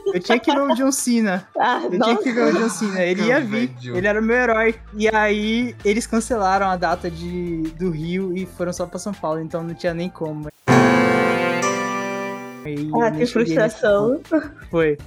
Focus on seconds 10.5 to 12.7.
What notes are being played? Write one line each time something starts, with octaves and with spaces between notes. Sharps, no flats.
E2 A2 C3 F3 B3 C#5
G3 D5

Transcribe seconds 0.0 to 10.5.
Eu tinha que ver o John Cena. Ah, Eu tinha nossa. que ver o John Cena, ele ia vir. Velho. Ele era o meu herói. E aí, eles cancelaram a data de, do Rio e foram só pra São Paulo, então não tinha nem como.